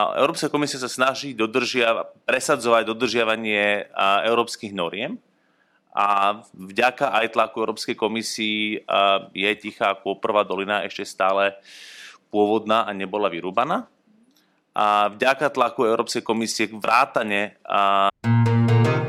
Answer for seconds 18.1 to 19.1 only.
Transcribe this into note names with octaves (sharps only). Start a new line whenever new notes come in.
A#2
A#2
A#2 D3
C3 D#3